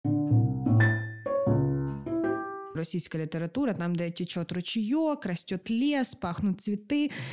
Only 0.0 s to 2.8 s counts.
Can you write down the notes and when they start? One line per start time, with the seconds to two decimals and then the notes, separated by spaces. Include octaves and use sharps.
0.04 D3
0.31 C2
0.66 A2
0.80 A6
1.26 C#5
1.46 C#2
2.06 E4
2.24 G4